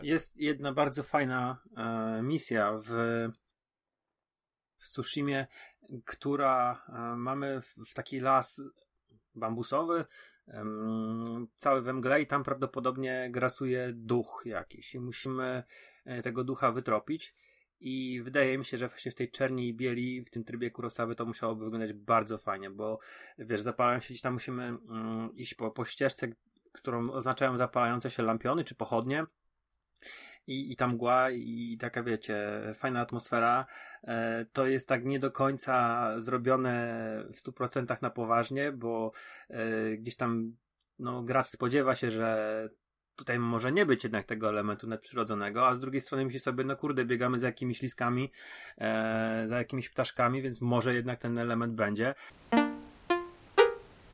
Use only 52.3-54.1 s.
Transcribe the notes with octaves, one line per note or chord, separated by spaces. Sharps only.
A#3 D4
F4
G4 G#4 A#4 B4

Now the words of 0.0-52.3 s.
Jest jedna bardzo fajna e, misja w, w Tsushimie, która e, mamy w, taki las bambusowy, cały we mgle i tam prawdopodobnie grasuje duch jakiś i musimy e, tego ducha wytropić. I wydaje mi się, że właśnie w tej czerni i bieli, w tym trybie Kurosawy to musiałoby wyglądać bardzo fajnie, bo wiesz, zapalając się gdzieś tam musimy mm, iść po, po ścieżce, którą oznaczają zapalające się lampiony czy pochodnie. I, i ta mgła, i taka wiecie, fajna atmosfera. E, to jest tak nie do końca zrobione w 100% na poważnie, bo e, gdzieś tam no, gracz spodziewa się, że tutaj może nie być jednak tego elementu nadprzyrodzonego, a z drugiej strony myśli sobie, no kurde, biegamy za jakimiś liskami, e, za jakimiś ptaszkami, więc może jednak ten element będzie.